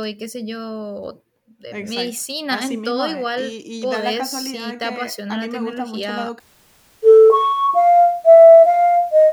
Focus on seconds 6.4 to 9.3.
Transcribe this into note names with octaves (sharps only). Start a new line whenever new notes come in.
A4
C#6
F5
E5
F5
D#5